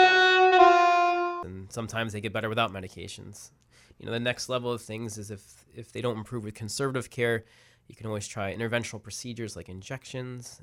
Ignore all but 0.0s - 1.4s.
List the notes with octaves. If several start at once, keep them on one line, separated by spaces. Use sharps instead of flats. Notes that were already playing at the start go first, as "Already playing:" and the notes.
Already playing: F#4
F#4
F4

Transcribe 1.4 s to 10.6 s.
And sometimes they get better without medications. You know, the next level of things is if if they don't improve with conservative care, you can always try interventional procedures like injections.